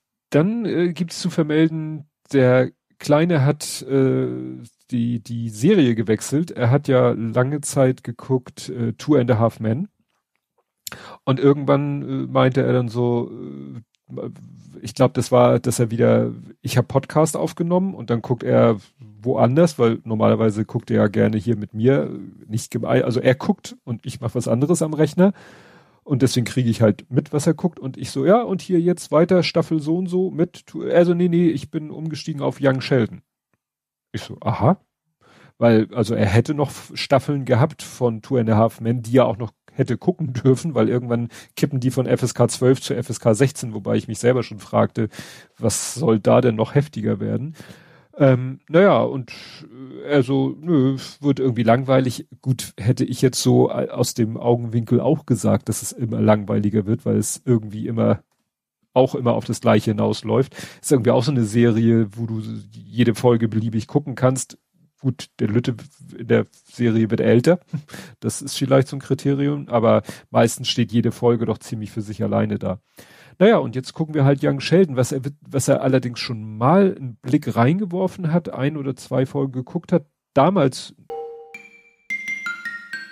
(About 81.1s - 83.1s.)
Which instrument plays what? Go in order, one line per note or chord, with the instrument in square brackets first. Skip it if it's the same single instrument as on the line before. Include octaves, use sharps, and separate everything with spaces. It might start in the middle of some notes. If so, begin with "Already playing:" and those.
Already playing: [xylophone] A#4 G5
D7
C7
C7
F6
A#6
G6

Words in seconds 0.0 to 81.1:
dann äh, gibt es zu vermelden, der Kleine hat äh, die, die Serie gewechselt. Er hat ja lange Zeit geguckt, äh, Two and a Half Men. Und irgendwann äh, meinte er dann so, äh, ich glaube, das war, dass er wieder, ich habe Podcast aufgenommen und dann guckt er woanders, weil normalerweise guckt er ja gerne hier mit mir, nicht also er guckt und ich mache was anderes am Rechner und deswegen kriege ich halt mit, was er guckt und ich so, ja, und hier jetzt weiter Staffel so und so mit, also nee, nee, ich bin umgestiegen auf Young Sheldon. Ich so, aha. Weil, also er hätte noch Staffeln gehabt von Two and a Half Men, die er auch noch hätte gucken dürfen, weil irgendwann kippen die von FSK 12 zu FSK 16, wobei ich mich selber schon fragte, was soll da denn noch heftiger werden? Ähm, naja, und äh, also, nö, wird irgendwie langweilig. Gut, hätte ich jetzt so äh, aus dem Augenwinkel auch gesagt, dass es immer langweiliger wird, weil es irgendwie immer auch immer auf das Gleiche hinausläuft. Ist irgendwie auch so eine Serie, wo du jede Folge beliebig gucken kannst. Gut, der Lütte in der Serie wird älter. Das ist vielleicht so ein Kriterium, aber meistens steht jede Folge doch ziemlich für sich alleine da. Naja, und jetzt gucken wir halt Young Sheldon, was er, was er allerdings schon mal einen Blick reingeworfen hat, ein oder zwei Folgen geguckt hat, damals